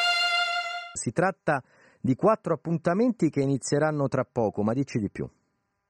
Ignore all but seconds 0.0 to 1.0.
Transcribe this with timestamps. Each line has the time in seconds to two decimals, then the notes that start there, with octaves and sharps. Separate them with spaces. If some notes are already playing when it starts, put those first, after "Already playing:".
Already playing: F5